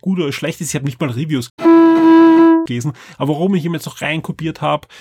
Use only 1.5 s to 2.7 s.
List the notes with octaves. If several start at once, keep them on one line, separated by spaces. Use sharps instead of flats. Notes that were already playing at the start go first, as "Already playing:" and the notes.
E4
E4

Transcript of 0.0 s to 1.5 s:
gut oder schlecht ist. Ich habe nicht mal Reviews